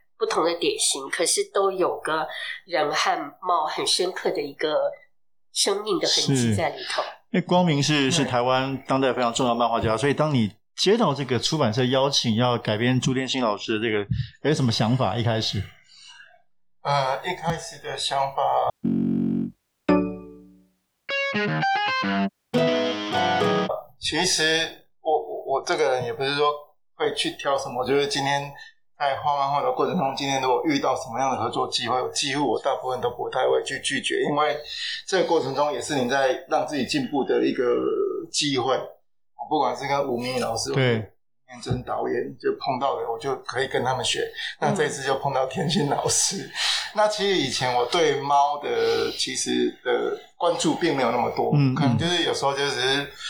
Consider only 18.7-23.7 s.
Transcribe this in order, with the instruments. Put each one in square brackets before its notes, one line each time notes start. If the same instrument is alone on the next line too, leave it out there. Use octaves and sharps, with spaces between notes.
[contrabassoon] F#1
[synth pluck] A1 F#3 D4 A4 D6 D#7
[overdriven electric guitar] C#5
G#3
D#2
G5
G#4
C5
G2
[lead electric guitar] D#3 [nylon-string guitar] B3 E5
[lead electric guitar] D#4 G#4
[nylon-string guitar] G2 F3 G3 [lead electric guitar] G4 E5 [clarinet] F#5
[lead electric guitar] A2 F#3 [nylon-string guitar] D#3 E3 [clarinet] G#4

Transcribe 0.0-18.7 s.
不同的典型，可是都有个人和貌很深刻的一个。生命的痕迹在里头。因为光明是是台湾当代非常重要的漫画家，所以当你接到这个出版社邀请要改编朱天心老师的这个，有什么想法？一开始，呃，一开始的想法，